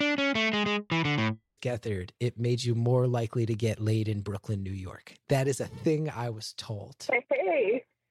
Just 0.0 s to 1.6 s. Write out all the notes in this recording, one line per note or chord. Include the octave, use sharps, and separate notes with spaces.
D4
C#4
A3
G#3
G#3
E3
D3
A2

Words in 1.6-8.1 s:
Gethard, it made you more likely to get laid in Brooklyn, New York. That is a thing I was told. Hey,